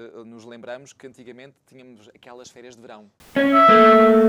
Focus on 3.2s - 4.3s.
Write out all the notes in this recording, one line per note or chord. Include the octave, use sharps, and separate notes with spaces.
C#4
E5
A3 A#3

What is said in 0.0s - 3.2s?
nos lembramos que antigamente tínhamos aquelas férias de verão.